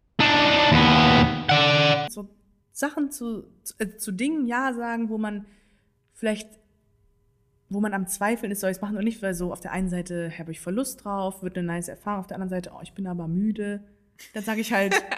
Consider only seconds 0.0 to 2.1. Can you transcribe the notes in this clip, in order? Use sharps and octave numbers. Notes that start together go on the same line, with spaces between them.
D4 D#4
D#2 B3
D5 F#5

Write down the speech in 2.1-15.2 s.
so Sachen zu, zu, äh, zu Dingen Ja sagen, wo man vielleicht, wo man am Zweifeln ist, soll ich es machen oder nicht, weil so auf der einen Seite habe ich voll Lust drauf, wird eine nice Erfahrung, auf der anderen Seite, oh, ich bin aber müde. Dann sage ich halt,